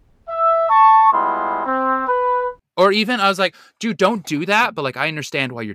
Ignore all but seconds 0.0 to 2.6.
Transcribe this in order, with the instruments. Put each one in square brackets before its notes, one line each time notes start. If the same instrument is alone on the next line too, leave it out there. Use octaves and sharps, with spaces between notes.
[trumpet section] E5
A5 C#6
G3 G#3 B3 E4 F4 C6
C4
B4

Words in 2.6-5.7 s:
Or even I was like, dude, don't do that, but like I understand why you're